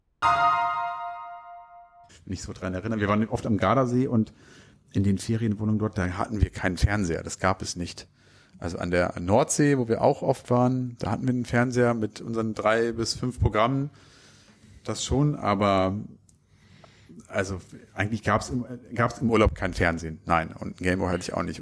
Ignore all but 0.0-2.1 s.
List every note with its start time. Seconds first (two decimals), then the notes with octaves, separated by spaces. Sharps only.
0.22 F5 A#5 C6 D#6 F6